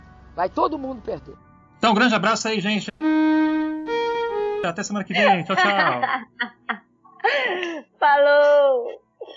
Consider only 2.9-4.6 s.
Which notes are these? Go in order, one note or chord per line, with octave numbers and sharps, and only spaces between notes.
D#4
A#4
G#4